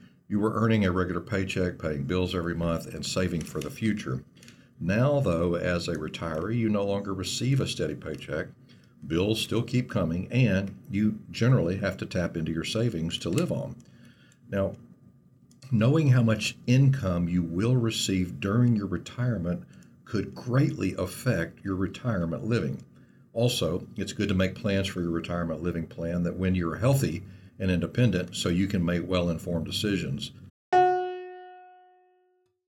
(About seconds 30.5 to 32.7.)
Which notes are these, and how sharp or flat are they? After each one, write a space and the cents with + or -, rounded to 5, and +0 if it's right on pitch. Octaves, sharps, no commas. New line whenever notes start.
F#4 -25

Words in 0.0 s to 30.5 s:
you were earning a regular paycheck, paying bills every month, and saving for the future. Now, though, as a retiree, you no longer receive a steady paycheck. Bills still keep coming, and you generally have to tap into your savings to live on. Now, knowing how much income you will receive during your retirement could greatly affect your retirement living. Also, it's good to make plans for your retirement living plan that when you're healthy and independent, so you can make well informed decisions